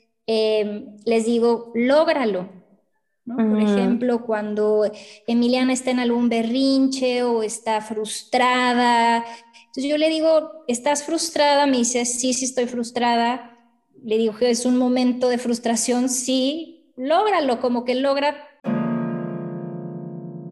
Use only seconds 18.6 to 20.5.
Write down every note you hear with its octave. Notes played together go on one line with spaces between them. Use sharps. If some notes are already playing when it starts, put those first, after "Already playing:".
D3 E3 F3 G#3 A#3 C#4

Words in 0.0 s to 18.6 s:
eh, les digo, lógralo. Por ejemplo, cuando Emiliana está en algún berrinche o está frustrada. Entonces yo le digo, ¿estás frustrada? Me dice, sí, sí estoy frustrada. Le digo que es un momento de frustración, sí, lógralo, como que logra